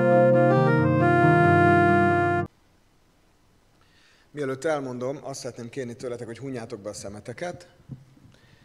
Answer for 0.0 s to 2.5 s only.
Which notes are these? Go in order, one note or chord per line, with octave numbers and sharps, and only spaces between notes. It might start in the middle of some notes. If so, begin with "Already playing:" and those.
Already playing: C3 G3 A#3 F4
D#4
G3 F4
G4
D#3
A#4
G2
C5
G3 F4
D#3
G2
G3
G3
G3